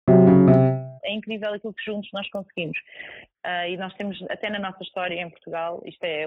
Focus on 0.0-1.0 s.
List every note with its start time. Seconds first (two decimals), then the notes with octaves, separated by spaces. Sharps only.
0.08 C3 F#3
0.27 C#3
0.47 C3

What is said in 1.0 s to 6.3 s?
é incrível aquilo que juntos nós conseguimos. Uh, e nós temos, até na nossa história em Portugal, isto é